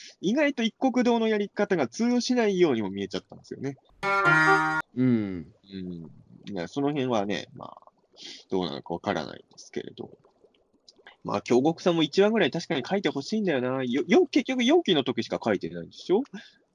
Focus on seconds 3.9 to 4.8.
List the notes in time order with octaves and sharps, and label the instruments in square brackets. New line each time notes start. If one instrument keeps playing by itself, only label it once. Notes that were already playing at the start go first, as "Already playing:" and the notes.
[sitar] G3
[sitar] D#3 [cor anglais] F4
[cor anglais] G4